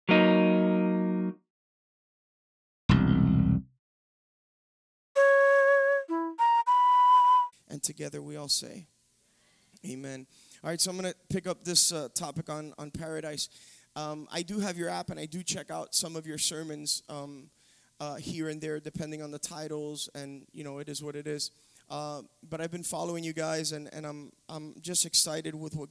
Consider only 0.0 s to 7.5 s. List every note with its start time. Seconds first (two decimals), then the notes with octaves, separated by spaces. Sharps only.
0.09 F#3 A#3 D#4
2.89 E1 C2
5.16 C#5
6.09 E4
6.39 A#5
6.67 B5